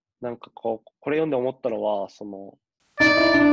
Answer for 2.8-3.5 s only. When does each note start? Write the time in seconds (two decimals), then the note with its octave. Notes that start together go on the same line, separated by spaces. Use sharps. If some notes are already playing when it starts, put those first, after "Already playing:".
3.00 D#4 D5
3.17 E4
3.34 D4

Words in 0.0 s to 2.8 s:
なんかこう、これ読んで思ったのは、その、